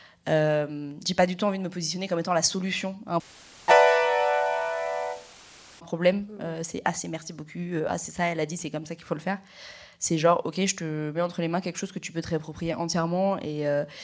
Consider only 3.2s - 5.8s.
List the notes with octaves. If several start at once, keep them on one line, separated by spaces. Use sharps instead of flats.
B4 D5 E5 F#5 A5 A#5